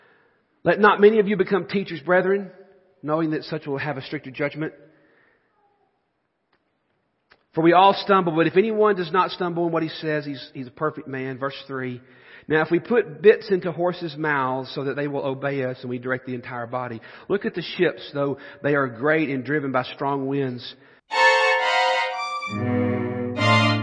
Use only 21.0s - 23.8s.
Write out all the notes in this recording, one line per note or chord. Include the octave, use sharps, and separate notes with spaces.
A4 C5 F#5 A5 A#5 C#6
C5 D#5 F5 F#5 A#5 B5
D6
G#2 B2
A2 D4 D#5 F5 C6